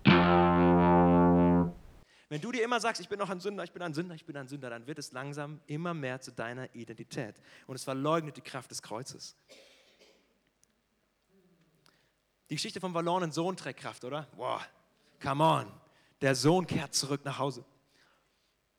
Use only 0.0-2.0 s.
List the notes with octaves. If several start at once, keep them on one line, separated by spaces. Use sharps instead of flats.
C2 F2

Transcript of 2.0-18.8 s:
Wenn du dir immer sagst, ich bin noch ein Sünder, ich bin ein Sünder, ich bin ein Sünder, dann wird es langsam immer mehr zu deiner Identität. Und es verleugnet die Kraft des Kreuzes. Die Geschichte vom verlorenen Sohn trägt Kraft, oder? Boah, come on. Der Sohn kehrt zurück nach Hause.